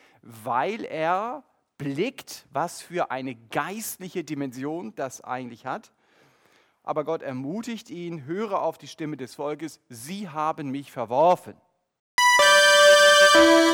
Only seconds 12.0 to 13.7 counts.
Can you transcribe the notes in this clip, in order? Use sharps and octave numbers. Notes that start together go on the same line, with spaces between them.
B5
D5 G6
E4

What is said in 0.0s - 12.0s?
weil er blickt, was für eine geistliche Dimension das eigentlich hat aber Gott ermutigt ihn, höre auf die Stimme des Volkes, sie haben mich verworfen.